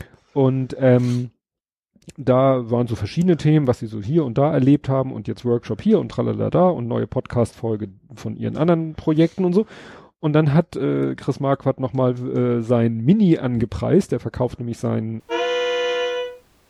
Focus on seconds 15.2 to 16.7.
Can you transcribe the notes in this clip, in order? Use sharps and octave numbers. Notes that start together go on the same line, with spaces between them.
F4 B4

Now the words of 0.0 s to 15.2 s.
Und ähm, da waren so verschiedene Themen, was sie so hier und da erlebt haben und jetzt Workshop hier und tralala da und neue Podcast-Folge von ihren anderen Projekten und so. Und dann hat äh, Chris Marquardt nochmal äh, sein Mini angepreist, der verkauft nämlich sein